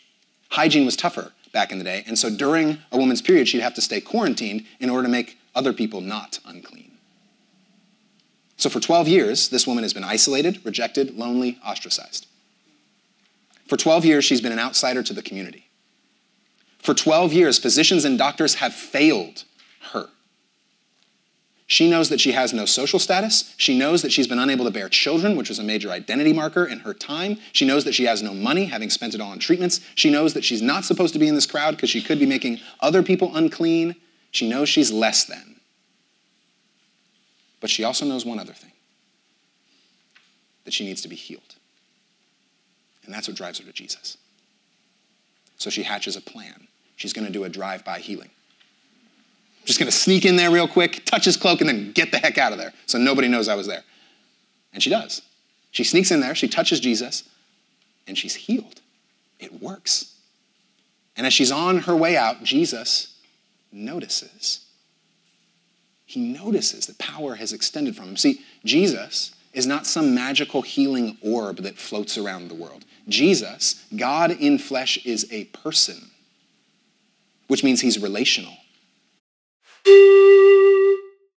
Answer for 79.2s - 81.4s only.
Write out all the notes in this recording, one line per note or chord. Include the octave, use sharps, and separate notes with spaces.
G4